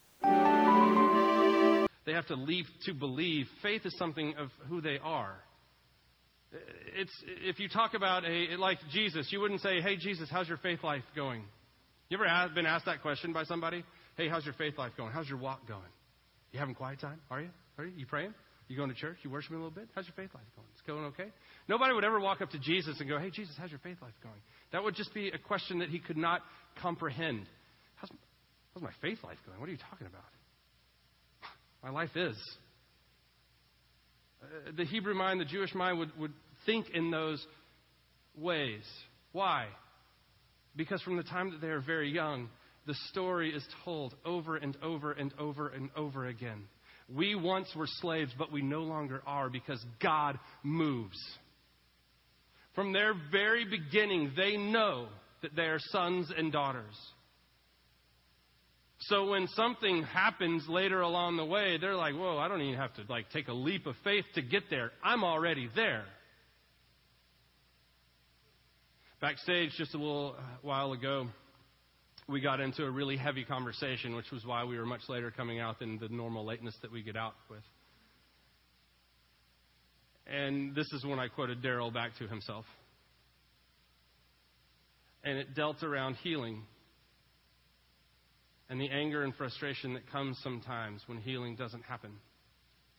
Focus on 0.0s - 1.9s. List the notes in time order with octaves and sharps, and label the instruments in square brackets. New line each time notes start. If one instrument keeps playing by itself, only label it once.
[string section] F#3 A3 D4 G4 [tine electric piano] G5
[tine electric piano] A5
B5
C6
C6
[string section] A3 E4 G4 D5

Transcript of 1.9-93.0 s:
they have to leave to believe. Faith is something of who they are. It's if you talk about a like Jesus, you wouldn't say, "Hey Jesus, how's your faith life going?" You ever been asked that question by somebody? "Hey, how's your faith life going? How's your walk going? You having quiet time? Are you? Are you? You praying? You going to church? You worshiping a little bit? How's your faith life going? It's going okay?" Nobody would ever walk up to Jesus and go, "Hey Jesus, how's your faith life going?" That would just be a question that he could not comprehend. How's, how's my faith life going? What are you talking about? My life is. Uh, the Hebrew mind, the Jewish mind would, would think in those ways. Why? Because from the time that they are very young, the story is told over and over and over and over again. We once were slaves, but we no longer are because God moves. From their very beginning, they know that they are sons and daughters. So when something happens later along the way, they're like, "Whoa, I don't even have to like take a leap of faith to get there. I'm already there." Backstage just a little uh, while ago, we got into a really heavy conversation, which was why we were much later coming out than the normal lateness that we get out with. And this is when I quoted Daryl back to himself. And it dealt around healing and the anger and frustration that comes sometimes when healing doesn't happen.